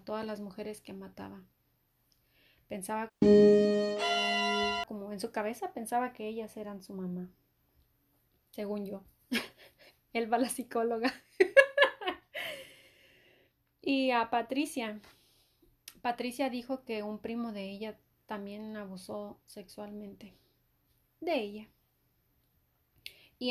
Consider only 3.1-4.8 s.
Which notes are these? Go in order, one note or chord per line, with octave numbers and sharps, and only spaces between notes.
G#3 D#5
F5 B5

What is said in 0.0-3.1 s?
todas las mujeres que mataba. Pensaba